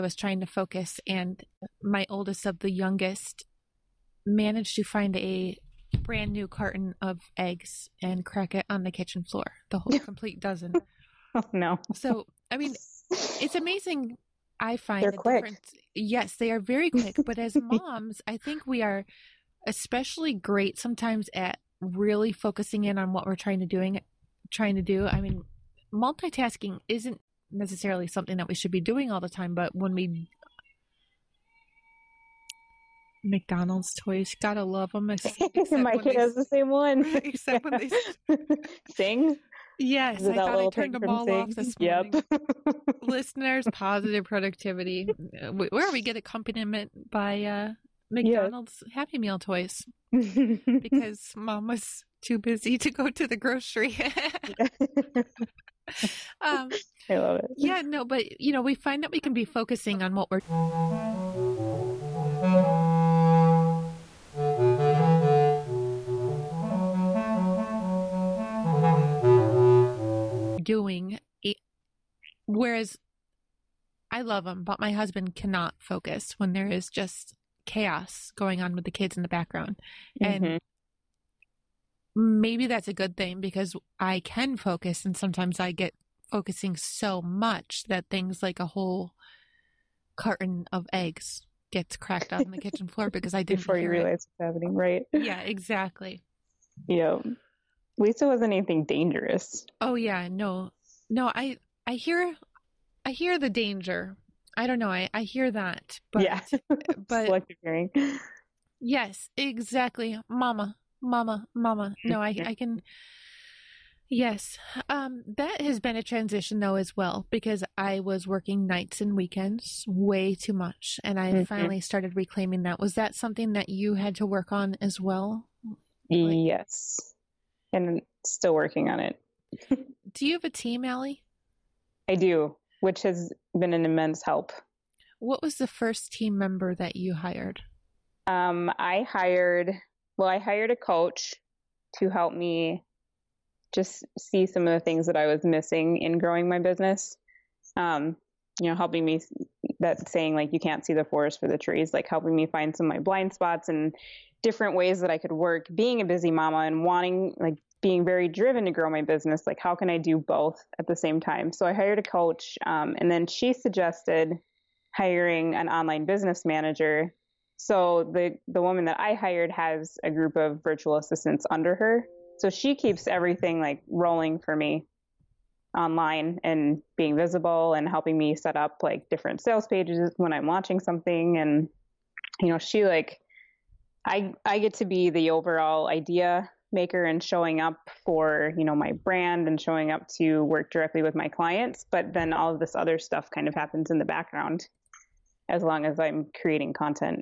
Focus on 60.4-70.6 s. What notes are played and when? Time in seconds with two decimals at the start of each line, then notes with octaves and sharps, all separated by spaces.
60.48 E3
60.70 E3
60.91 A3
61.12 F#3
61.34 B2
61.55 A2
61.73 D3
61.77 B2
61.99 D3
62.15 E3
62.20 D3
62.42 F#3
62.55 F#3
62.62 E3
64.35 D3
64.56 B2
64.77 D3
64.93 D3
64.99 E3
65.20 D3
65.64 B2
66.06 B2
66.18 B2
66.28 D3
66.50 E3
66.63 A3
66.71 F#3
66.93 F#3
67.14 A3
67.35 F#3
67.57 A3
67.79 F#3
68.07 F#3
68.36 A3
68.64 E3
68.73 D3
68.82 E3
68.93 D3
69.22 B2
69.39 A2
69.51 B2
69.93 A2
70.31 B2
70.37 A2